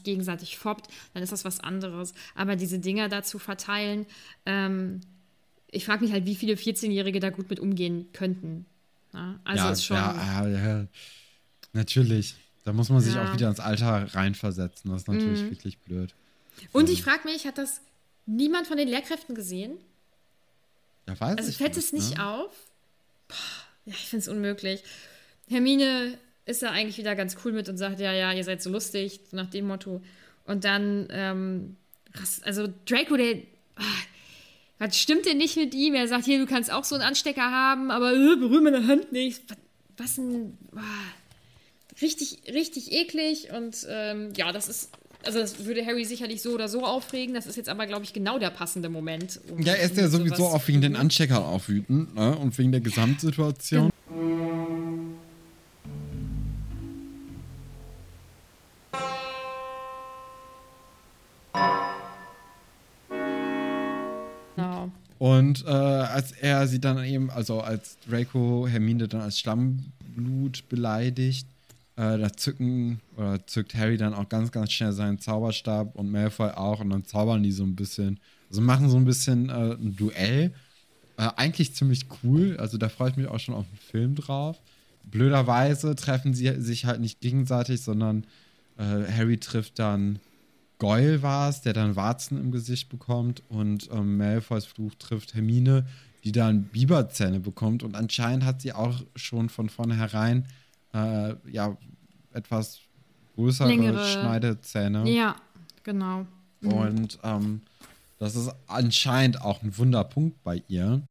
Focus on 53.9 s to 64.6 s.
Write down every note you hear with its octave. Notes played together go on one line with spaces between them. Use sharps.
E3
D2
G#1
C#4 E4
F1
C4
F#2 C3 B5 A6
D#3 A3 C#4 F#4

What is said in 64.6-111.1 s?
Genau. Und äh, als er sie dann eben, also als Draco Hermine dann als Stammblut beleidigt, äh, da zücken oder zückt Harry dann auch ganz, ganz schnell seinen Zauberstab und Malfoy auch und dann zaubern die so ein bisschen, also machen so ein bisschen äh, ein Duell. Äh, eigentlich ziemlich cool, also da freue ich mich auch schon auf den Film drauf blöderweise treffen sie sich halt nicht gegenseitig, sondern äh, Harry trifft dann Goyle war es, der dann Warzen im Gesicht bekommt und ähm, Malfoys Fluch trifft Hermine, die dann Biberzähne bekommt und anscheinend hat sie auch schon von vornherein äh, ja etwas größere Längere. Schneidezähne. Ja, genau. Mhm. Und ähm, das ist anscheinend auch ein Wunderpunkt bei ihr.